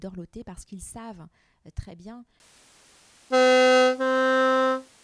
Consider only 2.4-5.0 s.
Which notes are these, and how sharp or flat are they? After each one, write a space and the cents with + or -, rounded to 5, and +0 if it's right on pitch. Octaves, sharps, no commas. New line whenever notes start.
C4 -45
C4 -5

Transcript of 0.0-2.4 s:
dorloter, parce qu'ils savent très bien